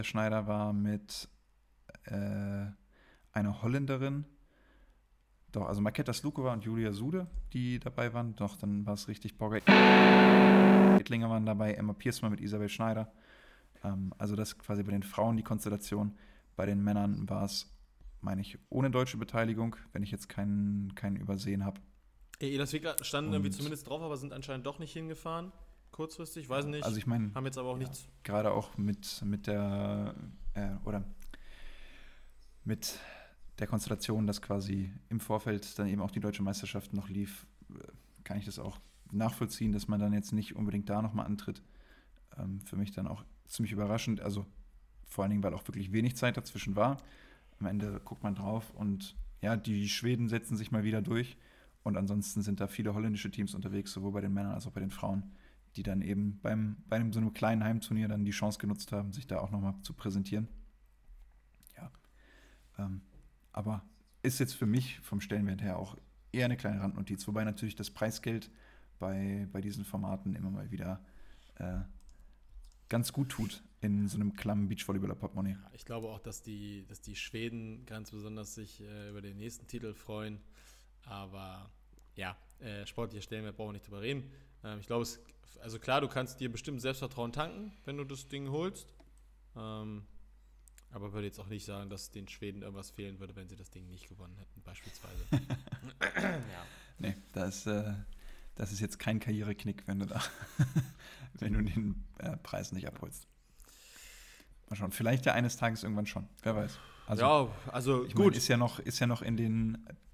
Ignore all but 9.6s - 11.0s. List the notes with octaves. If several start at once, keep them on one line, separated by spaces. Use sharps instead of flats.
G3 B3 F#4 A4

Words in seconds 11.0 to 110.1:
Ittlinger waren dabei, Emma Piersmann mit Isabel Schneider. Ähm, also das quasi bei den Frauen die Konstellation. Bei den Männern war es, meine ich, ohne deutsche Beteiligung, wenn ich jetzt keinen, keinen übersehen habe. Elas Wickler standen irgendwie zumindest drauf, aber sind anscheinend doch nicht hingefahren. Kurzfristig, weiß nicht. Also ich meine, haben jetzt aber auch ja, nichts. Gerade auch mit, mit der äh, oder mit der Konstellation, dass quasi im Vorfeld dann eben auch die deutsche Meisterschaft noch lief, äh, kann ich das auch nachvollziehen, dass man dann jetzt nicht unbedingt da nochmal antritt. Ähm, für mich dann auch ziemlich überraschend. Also vor allen Dingen, weil auch wirklich wenig Zeit dazwischen war. Am Ende guckt man drauf und ja, die Schweden setzen sich mal wieder durch. Und ansonsten sind da viele holländische Teams unterwegs, sowohl bei den Männern als auch bei den Frauen, die dann eben beim, bei einem, so einem kleinen Heimturnier dann die Chance genutzt haben, sich da auch nochmal zu präsentieren. Ja. Ähm, aber ist jetzt für mich vom Stellenwert her auch eher eine kleine Randnotiz, wobei natürlich das Preisgeld bei, bei diesen Formaten immer mal wieder äh, ganz gut tut in so einem klammen Beachvolleyballer-Portemonnaie. Ja, ich glaube auch, dass die, dass die Schweden ganz besonders sich äh, über den nächsten Titel freuen. Aber ja, äh, sportliche Stellenwert brauchen wir nicht drüber reden. Ähm, ich glaube, also klar, du kannst dir bestimmt Selbstvertrauen tanken, wenn du das Ding holst. Ähm, aber würde jetzt auch nicht sagen, dass den Schweden irgendwas fehlen würde, wenn sie das Ding nicht gewonnen hätten, beispielsweise. ja. Nee, das, äh, das ist jetzt kein Karriereknick, wenn du da, wenn du den äh, Preis nicht abholst. Mal schauen, vielleicht ja eines Tages irgendwann schon, wer weiß. Also, ja, also ich gut. Mein, ist ja noch, ist ja noch in den